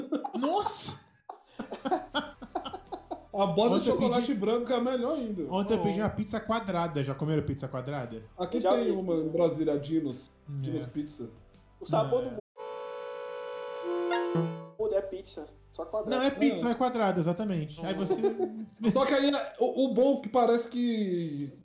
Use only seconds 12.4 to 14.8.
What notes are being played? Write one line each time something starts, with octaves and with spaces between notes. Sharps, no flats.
A4 B4 C#5
F4
F5 A#5 G#6
E3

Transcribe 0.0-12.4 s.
Nossa! A Ontem de chocolate branco é melhor ainda. Ontem eu Oh. pedi uma pizza quadrada. Já comeram pizza quadrada? Aqui Já tem vi, uma em. Brasília, a Dinos. Dinos É. Pizza. O sabor Não, do é.